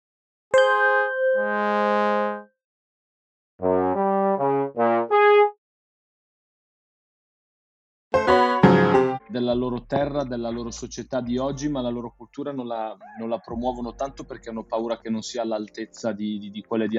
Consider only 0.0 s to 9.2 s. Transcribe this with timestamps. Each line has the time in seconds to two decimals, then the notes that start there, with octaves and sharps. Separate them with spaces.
0.54 G#4 C5 G6
1.36 G#3
3.61 F#2
3.95 G3
4.38 C#3
4.77 A#2
5.10 G#4
8.14 A3 C5
8.27 B3 F#4 C#5 B5
8.63 G#2 C#3 F3 F#3
8.94 C3 G4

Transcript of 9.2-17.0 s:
della loro terra, della loro società di oggi ma la loro cultura non la, non la promuovono tanto perché hanno paura che non sia all'altezza di, di, di quelle di